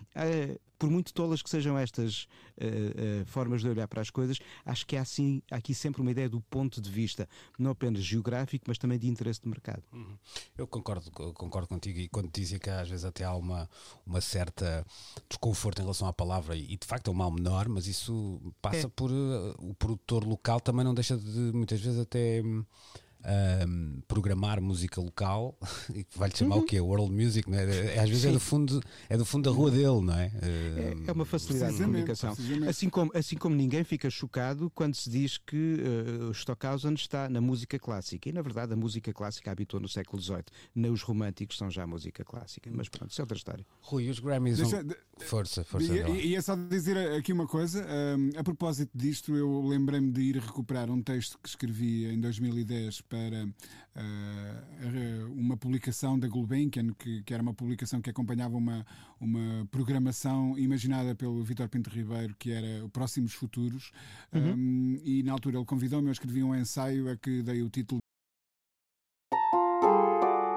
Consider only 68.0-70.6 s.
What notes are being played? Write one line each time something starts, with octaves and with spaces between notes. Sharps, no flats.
A5 A#5
F4
G3 G#4 A4
F#4 D5